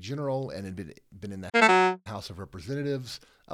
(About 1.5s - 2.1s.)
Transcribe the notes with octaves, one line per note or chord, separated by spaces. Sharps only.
A#3
A3
F#3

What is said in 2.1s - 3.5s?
House of Representatives, a